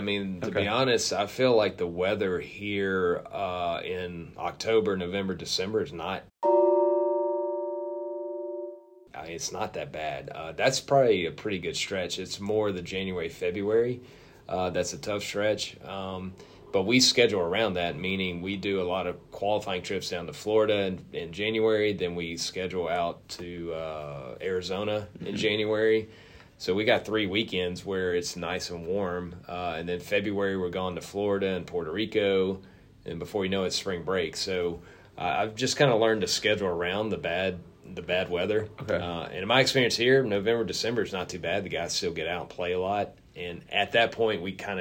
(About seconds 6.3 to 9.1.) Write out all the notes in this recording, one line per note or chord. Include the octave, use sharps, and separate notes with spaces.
F4 F#4 D5 A#5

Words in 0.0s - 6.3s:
I mean, to okay. be honest, I feel like the weather here uh, in October, November, December is not.